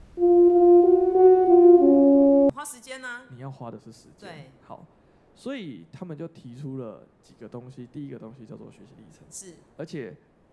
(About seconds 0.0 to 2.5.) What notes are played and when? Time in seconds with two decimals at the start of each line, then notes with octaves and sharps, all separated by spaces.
0.18 F4
0.50 F4
0.83 F#4
1.15 F#4
1.48 F4
1.79 C#4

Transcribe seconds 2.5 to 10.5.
花时间呢？你要花的是时间。对。好，所以他们就提出了几个东西。第一个东西叫做学习历程。是。而且